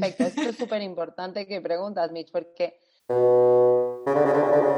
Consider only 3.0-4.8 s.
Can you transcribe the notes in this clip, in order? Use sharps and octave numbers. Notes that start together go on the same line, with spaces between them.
B2
C#3
D3
C#3
D3
C#3
D3
C#3